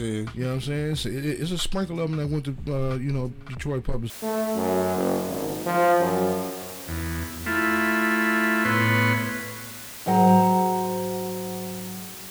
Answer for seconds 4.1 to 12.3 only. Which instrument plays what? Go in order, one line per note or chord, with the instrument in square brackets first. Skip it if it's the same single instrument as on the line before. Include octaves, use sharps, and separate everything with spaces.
[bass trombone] A3
F#2
F#1
G#1
F3
F#2
[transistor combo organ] E2
A3 E4 F4
A2 B3 B4 C#5 C6
[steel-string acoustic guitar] G#2 F#3 C5 F#5 A#5